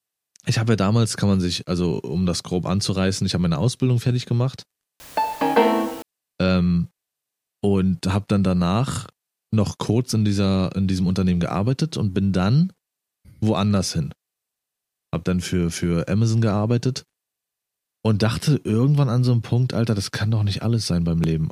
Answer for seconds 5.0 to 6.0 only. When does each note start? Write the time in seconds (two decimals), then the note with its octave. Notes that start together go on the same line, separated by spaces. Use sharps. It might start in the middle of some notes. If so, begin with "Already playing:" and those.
5.17 A5
5.41 D#3 C#4
5.56 A3 B3 C4 E4 A#4